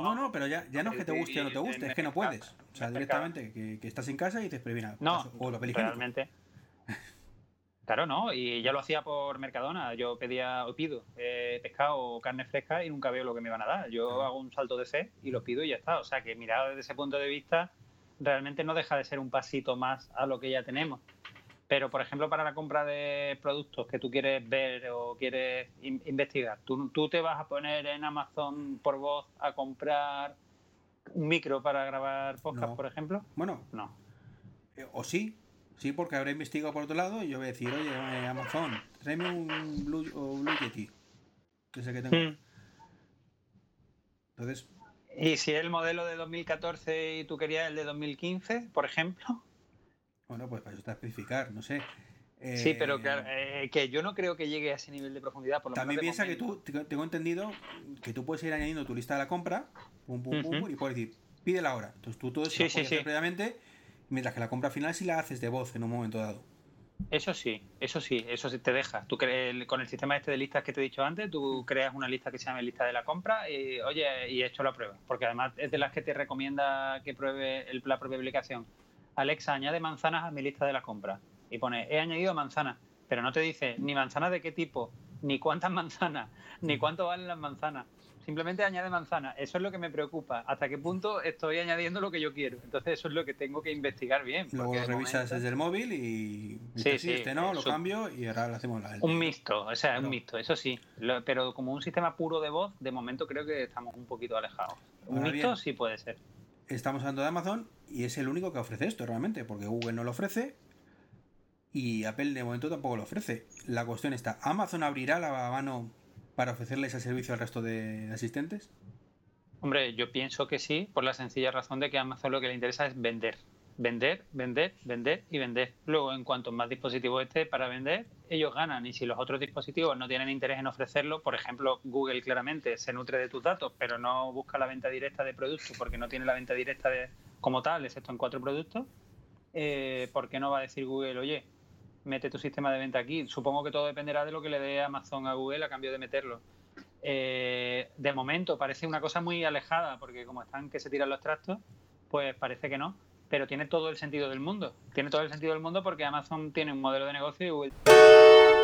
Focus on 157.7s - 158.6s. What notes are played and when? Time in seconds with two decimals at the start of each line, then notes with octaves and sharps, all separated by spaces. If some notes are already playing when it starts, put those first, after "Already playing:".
157.86 D#4 F#4 A4